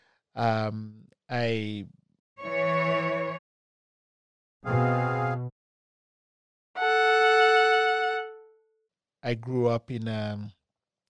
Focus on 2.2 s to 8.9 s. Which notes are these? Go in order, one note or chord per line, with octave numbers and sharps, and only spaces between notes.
E3 C#5
B2 C4 G#4 F5
A4 F#5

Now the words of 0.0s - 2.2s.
Um, I